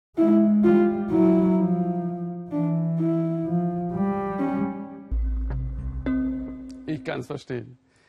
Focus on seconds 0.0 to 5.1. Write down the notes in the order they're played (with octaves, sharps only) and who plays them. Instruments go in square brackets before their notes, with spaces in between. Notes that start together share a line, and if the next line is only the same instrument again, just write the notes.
[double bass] G#3 [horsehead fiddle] E4
[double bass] G3 [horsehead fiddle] F4
[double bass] F#3 [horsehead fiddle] E4
[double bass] F3
[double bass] E3 [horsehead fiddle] D4
[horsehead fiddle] E4
[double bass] F3
G3
[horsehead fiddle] C#4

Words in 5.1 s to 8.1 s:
Ich kann es verstehen.